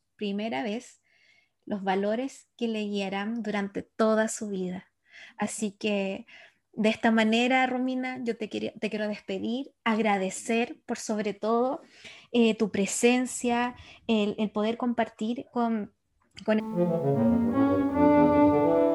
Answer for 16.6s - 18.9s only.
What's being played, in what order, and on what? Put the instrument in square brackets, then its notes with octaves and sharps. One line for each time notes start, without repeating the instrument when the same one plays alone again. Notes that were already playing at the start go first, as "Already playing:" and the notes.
Already playing: [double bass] A3
[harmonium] F3
E3
C#3
[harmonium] A2 [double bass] A#3
[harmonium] F2
G2
[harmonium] A2 [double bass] C#4
[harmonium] G2
[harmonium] F2 [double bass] D4
[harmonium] E2
F2
G2
D3
E3